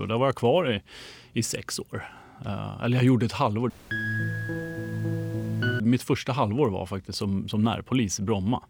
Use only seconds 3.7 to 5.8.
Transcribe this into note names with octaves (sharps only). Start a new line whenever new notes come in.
A2 G#6
E3
E3
A2
E3
A2
B2 F#6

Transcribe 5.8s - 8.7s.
Mitt första halvår var faktiskt som, som närpolis i Bromma.